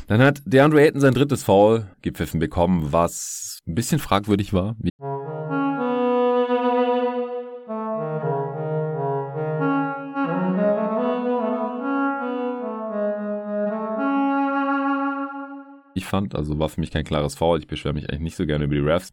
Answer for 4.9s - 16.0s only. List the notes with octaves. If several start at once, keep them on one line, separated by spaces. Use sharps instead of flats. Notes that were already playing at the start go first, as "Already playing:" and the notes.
C#3
D#3
C#4
B3
A3
D#3
D#3
C#3
D#3
C#3
D#3
C#4
C#4
E3
F#3
G#3
A3
A3
B3
B3
A3
B3
C#4
B3
A3
G#3
G#3
G#3
G#3
A3
C#4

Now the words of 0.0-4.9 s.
Dann hat DeAndre Ayton sein drittes Foul gepfiffen bekommen, was ein bisschen fragwürdig war, wie